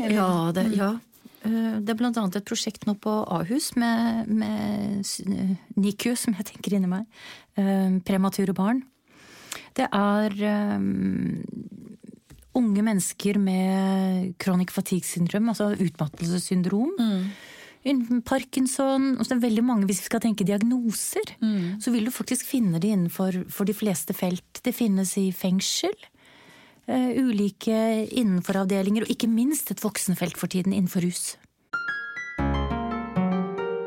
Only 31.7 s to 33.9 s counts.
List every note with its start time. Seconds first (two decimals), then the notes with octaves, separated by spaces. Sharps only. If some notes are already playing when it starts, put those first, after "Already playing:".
31.73 F6
31.88 G#6
32.16 B6
32.38 C#2
32.54 C6
32.70 A#3
32.91 A4
33.16 F#3
33.32 G4
33.58 A#4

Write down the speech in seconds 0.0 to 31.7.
Eller? Ja, det, ja. Eh, det er annet et prosjekt nå på Ahus med, med NICU, som jeg tenker inni meg. Eh, Premature barn. Det er um, unge mennesker med chronic fatigue syndrom, altså utmattelsessyndrom. Mm. Parkinson og så er det veldig mange, Hvis vi skal tenke diagnoser, så vil du faktisk finne det innenfor for de fleste felt. Det finnes i fengsel. Eh, ulike innenforavdelinger, og ikke minst et voksenfelt for tiden innenfor rus.